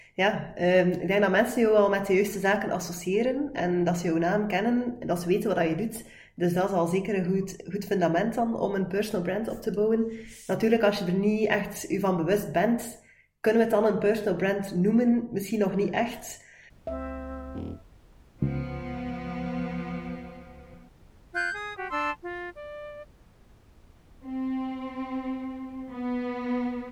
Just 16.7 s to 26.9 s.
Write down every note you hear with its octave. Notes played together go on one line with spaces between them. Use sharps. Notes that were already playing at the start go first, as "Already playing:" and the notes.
C#2 C4 E5
D#1 F2
C#2 F3 B3
F4 F#6 G6
G#4 D#6
F#4 G4
D4 A5 C6 E6
F4
D5
C4
B3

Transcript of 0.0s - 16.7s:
Ja, um, ik denk dat mensen jou al met de juiste zaken associëren en dat ze jouw naam kennen, dat ze weten wat je doet. Dus dat is al zeker een goed, goed fundament dan om een personal brand op te bouwen. Natuurlijk, als je er niet echt je van bewust bent, kunnen we het dan een personal brand noemen? Misschien nog niet echt.